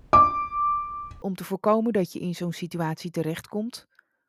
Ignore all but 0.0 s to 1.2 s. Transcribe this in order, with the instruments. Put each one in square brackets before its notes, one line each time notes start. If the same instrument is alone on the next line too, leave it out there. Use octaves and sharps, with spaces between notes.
[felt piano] D6